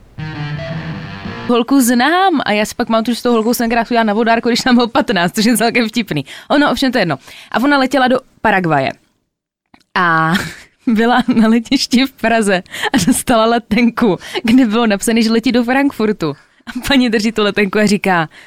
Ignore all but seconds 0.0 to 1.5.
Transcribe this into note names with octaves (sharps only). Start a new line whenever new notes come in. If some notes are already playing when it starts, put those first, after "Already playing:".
D#3
D3
F2 E5
E2 D#3
G2
F3 A#3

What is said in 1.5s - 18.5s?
holku znám a já si pak mám tu, že s tou holkou jsem krát na vodárku, když nám bylo 15, což je celkem vtipný. Ono, ovšem to je jedno. A ona letěla do Paraguaje. A byla na letišti v Praze a dostala letenku, kde bylo napsané, že letí do Frankfurtu. A paní drží tu letenku a říká,